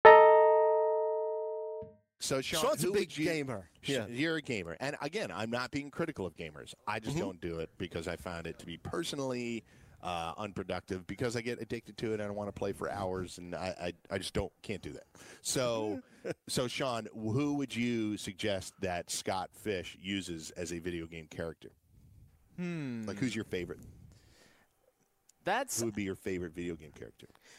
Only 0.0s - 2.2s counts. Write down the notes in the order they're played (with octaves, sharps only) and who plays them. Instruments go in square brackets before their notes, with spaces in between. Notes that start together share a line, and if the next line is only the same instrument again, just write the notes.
[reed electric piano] A4 D#5 A#5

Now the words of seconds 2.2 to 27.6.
So, Sean, Sean's a big you, gamer. Yeah. You're a gamer, and again, I'm not being critical of gamers. I Mm-hmm. just don't do it because I found it to be personally uh, unproductive because I get addicted to it and I want to play for hours, and I, I, I just don't can't do that. So, so Sean, who would you suggest that Scott Fish uses as a video game character? Hmm. Like, who's your favorite? That's Who would be your favorite video game character?